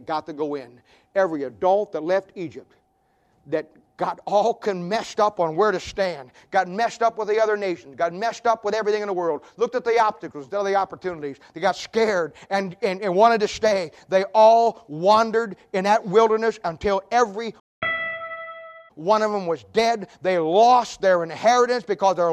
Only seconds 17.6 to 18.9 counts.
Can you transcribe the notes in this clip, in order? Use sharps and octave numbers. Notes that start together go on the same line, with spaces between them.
E5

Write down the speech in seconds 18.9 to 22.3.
one of them was dead. They lost their inheritance because of their